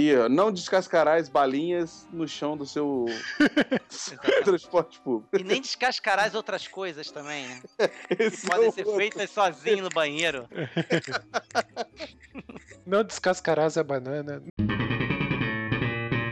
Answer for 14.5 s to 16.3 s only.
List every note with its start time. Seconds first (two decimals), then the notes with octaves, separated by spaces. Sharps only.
14.59 G#2
14.69 G2
14.79 G#2
14.90 A2
15.00 A#2
15.10 C#3
15.20 C#3
15.30 B2
15.41 A2
15.72 A2
15.81 A#2
16.12 A#2